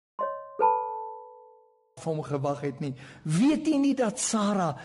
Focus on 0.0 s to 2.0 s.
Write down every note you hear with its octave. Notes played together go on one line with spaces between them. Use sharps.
C#5 D#5 C6
A4 B4 A5 B5